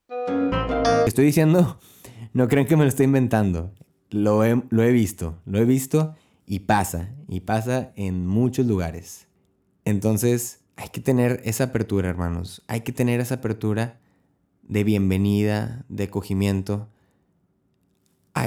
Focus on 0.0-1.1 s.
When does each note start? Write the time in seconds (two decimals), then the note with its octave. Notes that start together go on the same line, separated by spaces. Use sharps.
0.10 B3
0.27 F#2 A#3 C#4
0.52 A1 C4 B5 C6
0.69 D#3 C4 F5
0.85 A#3 D#4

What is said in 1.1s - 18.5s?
estoy diciendo, no crean que me lo estoy inventando. Lo he, lo he visto, lo he visto y pasa, y pasa en muchos lugares. Entonces, hay que tener esa apertura, hermanos. Hay que tener esa apertura de bienvenida, de acogimiento a